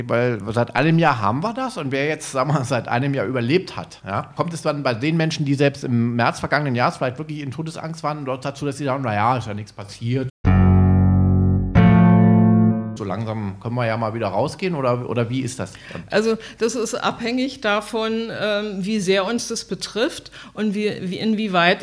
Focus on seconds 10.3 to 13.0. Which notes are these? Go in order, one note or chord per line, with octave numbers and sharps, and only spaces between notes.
F#1 F#2
A2 F3 A3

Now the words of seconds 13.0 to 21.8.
so langsam können wir ja mal wieder rausgehen oder, oder wie ist das? Also das ist abhängig davon, ähm, wie sehr uns das betrifft und wie, wie, inwieweit